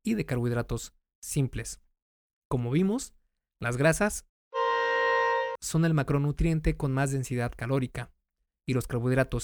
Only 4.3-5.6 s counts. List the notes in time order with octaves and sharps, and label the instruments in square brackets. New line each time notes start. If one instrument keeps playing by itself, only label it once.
[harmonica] A#4 C5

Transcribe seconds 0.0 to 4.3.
y de carbohidratos simples. Como vimos, las grasas